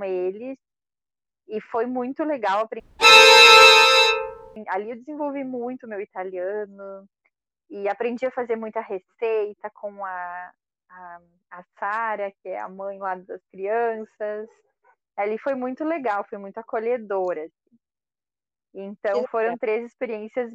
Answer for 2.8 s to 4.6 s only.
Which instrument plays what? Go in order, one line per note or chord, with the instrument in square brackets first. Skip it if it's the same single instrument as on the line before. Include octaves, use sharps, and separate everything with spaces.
[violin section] A4 A#4 C5 D#6 E6